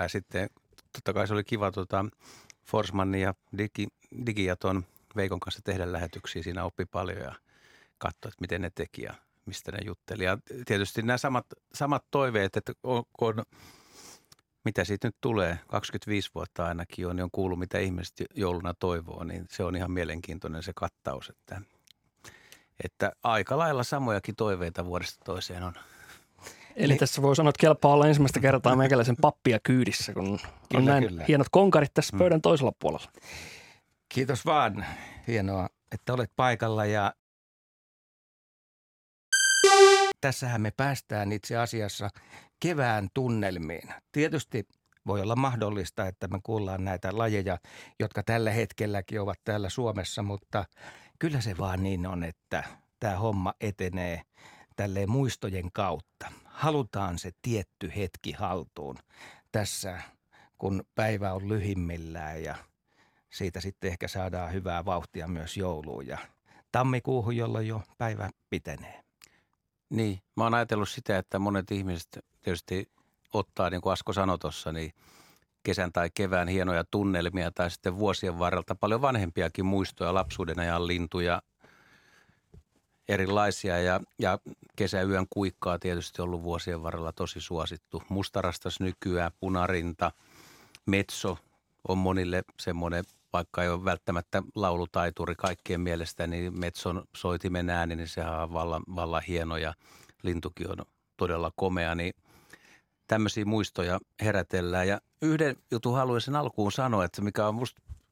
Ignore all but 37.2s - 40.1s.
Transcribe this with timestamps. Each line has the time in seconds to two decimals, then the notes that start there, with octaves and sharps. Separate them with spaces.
39.33 G6
39.64 G4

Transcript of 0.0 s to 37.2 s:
ja sitten totta kai se oli kiva tota, Forsmanin ja Digi, Digi ja ton Veikon kanssa tehdä lähetyksiä. Siinä oppi paljon ja katsoi, että miten ne teki ja mistä ne jutteli. Ja tietysti nämä samat, samat toiveet, että on, on, mitä siitä nyt tulee, 25 vuotta ainakin on, niin on kuullut, mitä ihmiset jouluna toivoo, niin se on ihan mielenkiintoinen se kattaus, että, että aika lailla samojakin toiveita vuodesta toiseen on. Eli Niin. tässä voi sanoa, että kelpaa olla ensimmäistä kertaa meikäläisen pappia kyydissä, kun on Kyllä, näin kyllä. hienot konkarit tässä pöydän toisella puolella. Kiitos vaan. Hienoa, että olet paikalla ja